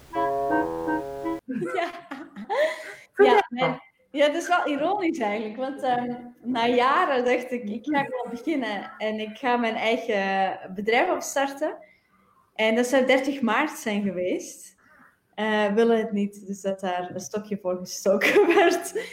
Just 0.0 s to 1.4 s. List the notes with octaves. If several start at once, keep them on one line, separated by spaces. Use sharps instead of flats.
C#3 E4
E2 D#4
C#3 D#4
E4